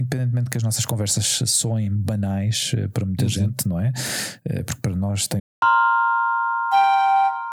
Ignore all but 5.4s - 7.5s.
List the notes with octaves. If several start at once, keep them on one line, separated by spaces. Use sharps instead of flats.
A#5 C6 F6
G5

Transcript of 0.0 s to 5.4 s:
independentemente que as nossas conversas soem banais uh, para muita uhum. gente, não é? porque para nós tem